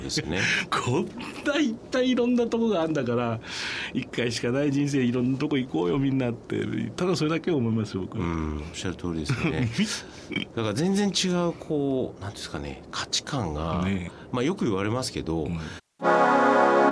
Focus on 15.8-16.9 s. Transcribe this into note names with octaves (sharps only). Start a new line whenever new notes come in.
C#3 F3 G#3 B3 C#4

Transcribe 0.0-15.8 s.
ですね。こんな一体いろんなとこがあるんだから一回しかない人生いろんなとこ行こうよみんなって。ただそれだけ思いますよ僕は、うん、おっしゃる通りですよね。だから全然違うこうなんですかね価値観が、ねまあ、よく言われますけど、ん。